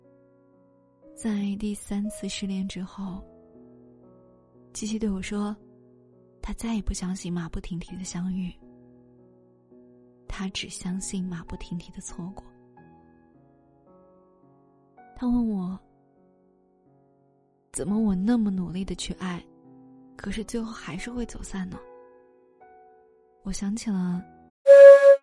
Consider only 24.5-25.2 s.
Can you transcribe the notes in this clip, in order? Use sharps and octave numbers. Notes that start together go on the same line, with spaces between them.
C#5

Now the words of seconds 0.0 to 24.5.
在第三次失恋之后，七七对我说：“他再也不相信马不停蹄的相遇，他只相信马不停蹄的错过。”他问我：“怎么我那么努力的去爱，可是最后还是会走散呢？”我想起了